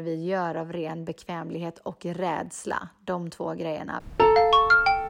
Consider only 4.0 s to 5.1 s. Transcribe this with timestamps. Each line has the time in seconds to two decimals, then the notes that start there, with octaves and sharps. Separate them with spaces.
4.20 A4 A#5
4.36 F5
4.53 C#6
4.70 F6
4.86 G5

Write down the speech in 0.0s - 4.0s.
vi gör av ren bekvämlighet och rädsla. De två grejerna,